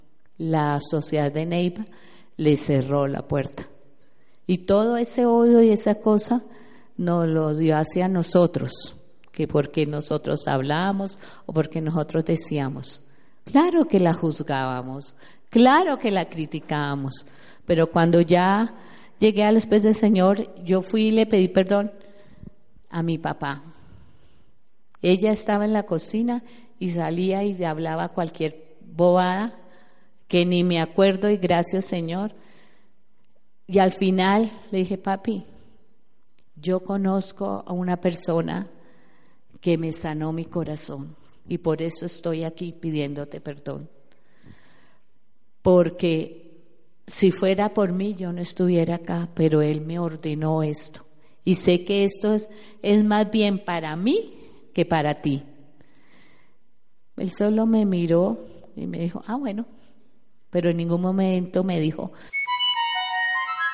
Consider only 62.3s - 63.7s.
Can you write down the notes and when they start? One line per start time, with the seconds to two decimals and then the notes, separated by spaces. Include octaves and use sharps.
62.33 C#7
62.47 B5
62.59 F#7
62.75 A#5
62.94 F#5
63.12 A#6
63.35 C6
63.47 E6
63.59 G#6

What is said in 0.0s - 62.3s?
la sociedad de Neiva le cerró la puerta. Y todo ese odio y esa cosa nos lo dio hacia nosotros, que porque nosotros hablábamos o porque nosotros decíamos. Claro que la juzgábamos, claro que la criticábamos, pero cuando ya llegué a los pies del Señor, yo fui y le pedí perdón a mi papá. Ella estaba en la cocina y salía y hablaba cualquier bobada que ni me acuerdo y gracias Señor. Y al final le dije, papi, yo conozco a una persona que me sanó mi corazón y por eso estoy aquí pidiéndote perdón. Porque si fuera por mí yo no estuviera acá, pero Él me ordenó esto. Y sé que esto es, más bien para mí que para ti. Él solo me miró y me dijo, ah, bueno, pero en ningún momento me dijo,